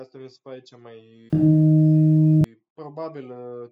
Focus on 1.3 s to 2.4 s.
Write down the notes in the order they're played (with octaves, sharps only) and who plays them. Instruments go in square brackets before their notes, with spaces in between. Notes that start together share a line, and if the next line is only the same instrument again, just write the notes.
[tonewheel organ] D#3